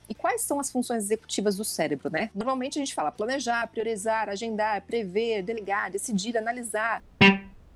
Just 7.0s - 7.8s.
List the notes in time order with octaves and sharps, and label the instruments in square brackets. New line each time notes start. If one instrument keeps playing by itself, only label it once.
[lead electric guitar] G3